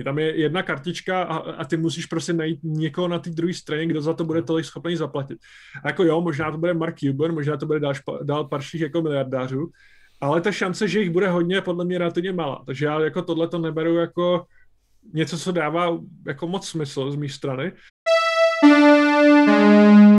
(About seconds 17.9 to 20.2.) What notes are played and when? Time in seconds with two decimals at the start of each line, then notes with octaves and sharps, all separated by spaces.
18.06 E5
18.62 D4
19.47 G#3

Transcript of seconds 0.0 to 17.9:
Tam je jedna kartička a, a ty musíš prostě najít někoho na té druhé straně, kdo za to bude tolik schopný zaplatit. A jako jo, možná to bude Mark Cuban, možná to bude dál, dál parších jako miliardářů, ale ta šance, že jich bude hodně, podle mě relativně malá. Takže já jako tohle to neberu jako něco, co dává jako moc smysl z mé strany,